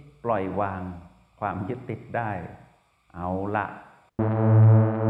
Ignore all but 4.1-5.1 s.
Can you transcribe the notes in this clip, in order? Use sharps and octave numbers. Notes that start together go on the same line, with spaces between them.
A2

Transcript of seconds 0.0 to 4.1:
ปล่อยวางความยึดติดได้เอาละ